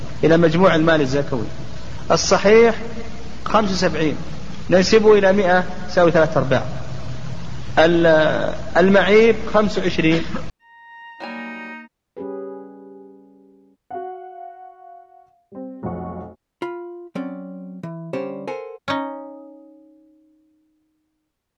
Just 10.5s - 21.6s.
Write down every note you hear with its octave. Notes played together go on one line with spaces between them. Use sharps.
A#5
F#3 G3 A#3 D#4 G#5
G3 C#4 G4 G#4 B4
F#4 F5 F#5
G3 C4
F1 B1 F2 F3 F#5 C#6
F4 B5
F#3 C4 C#4 D5
E3
D3 G3 C#4 G4 C5 C#5
A4 A#4 C5 F#5 G#5
C#4 D#4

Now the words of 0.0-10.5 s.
إلى مجموع المال الزكوي. الصحيح خمسة وسبعين. ننسبه إلى مئة يساوي ثلاثة أرباع. المعيب خمسة وعشرين